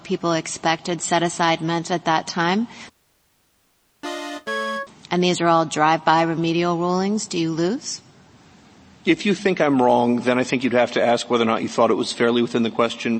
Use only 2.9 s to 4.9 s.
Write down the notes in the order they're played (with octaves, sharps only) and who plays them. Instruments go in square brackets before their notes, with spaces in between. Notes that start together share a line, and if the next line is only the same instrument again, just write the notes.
[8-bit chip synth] D4 F4 D#5
[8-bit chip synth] A3 G#6 [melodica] C#5